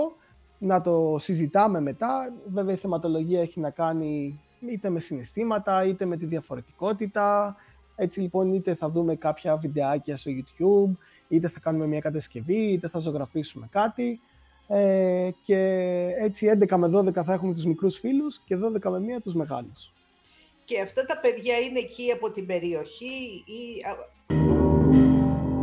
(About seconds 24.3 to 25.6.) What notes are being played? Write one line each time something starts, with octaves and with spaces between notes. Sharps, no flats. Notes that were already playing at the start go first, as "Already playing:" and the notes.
Already playing: F1 D#2 D#3
F1 D#2 D#3
F1 F2 D#3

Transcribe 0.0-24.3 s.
να το συζητάμε μετά. Βέβαια η θεματολογία έχει να κάνει είτε με συναισθήματα, είτε με τη διαφορετικότητα. Έτσι λοιπόν είτε θα δούμε κάποια βιντεάκια στο YouTube, είτε θα κάνουμε μια κατασκευή, είτε θα ζωγραφίσουμε κάτι. Ε, και έτσι 11 με 12 θα έχουμε τους μικρούς φίλους και 12 με 1 τους μεγάλους. Και αυτά τα παιδιά είναι εκεί από την περιοχή ή